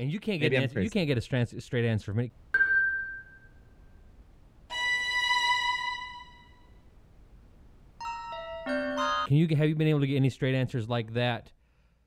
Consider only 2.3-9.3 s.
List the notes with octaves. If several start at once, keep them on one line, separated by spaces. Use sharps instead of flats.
G6
B5 B6
A#5 E6
E5
C4 D5 F#6 G6
A#5 C6 D#6 F6 F#6 G#6